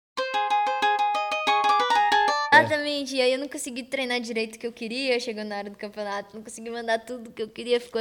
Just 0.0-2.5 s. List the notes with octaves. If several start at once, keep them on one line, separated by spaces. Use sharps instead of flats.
C5 C6
G#4
G#4
C5
G#4
G#4
D#5
D#5
G#4 C#6
G#4
D6
B4
A#5
G#4
G#4 A5
D5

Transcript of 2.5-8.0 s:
exatamente. E aí eu não consegui treinar direito o que eu queria, chegou na hora do campeonato, não consegui mandar tudo que eu queria, ficou